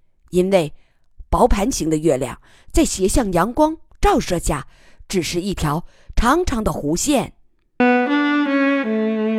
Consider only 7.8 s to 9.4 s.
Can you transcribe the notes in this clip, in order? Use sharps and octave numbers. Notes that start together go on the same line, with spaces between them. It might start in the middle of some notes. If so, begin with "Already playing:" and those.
Already playing: B3
D4
C#4
A3